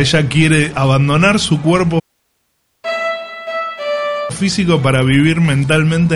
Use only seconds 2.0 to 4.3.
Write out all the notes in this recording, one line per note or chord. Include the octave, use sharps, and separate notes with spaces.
E5
E5
D5